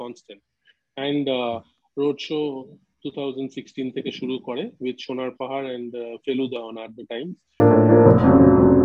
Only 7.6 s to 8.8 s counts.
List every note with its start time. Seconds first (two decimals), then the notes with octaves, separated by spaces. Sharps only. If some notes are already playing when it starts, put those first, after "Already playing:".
Already playing: A2 F3 A#3 D4
7.71 A2
7.89 F3 A#3 D4
8.06 F1
8.24 F2 C#3 F#3
8.41 F1
8.58 F2 C#3 F#3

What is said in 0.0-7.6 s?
constant and uh, roadshow 2016 থেকে শুরু করে with সোনার পাহাড় and uh, feluda on at the times